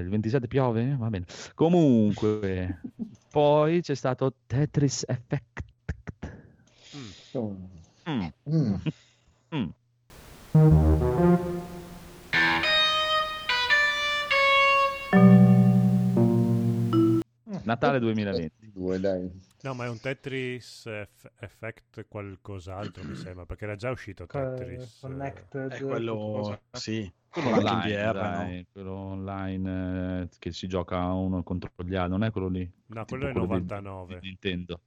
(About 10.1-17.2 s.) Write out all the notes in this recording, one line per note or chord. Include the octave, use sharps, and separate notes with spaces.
D#3
D#2
B2
F3
E2
D#5
B4
D5
C#5
B2 F#3 G3
A#2
E4